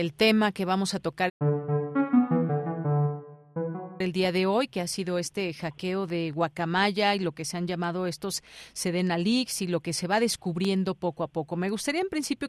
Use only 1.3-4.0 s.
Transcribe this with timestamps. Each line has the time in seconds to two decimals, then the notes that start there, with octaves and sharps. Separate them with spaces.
1.41 D3
1.68 D3
1.95 C#4
2.13 B3
2.31 E3
2.49 D3
2.66 E3
2.84 D3
3.56 E3
3.74 F#3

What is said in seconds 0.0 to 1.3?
el tema que vamos a tocar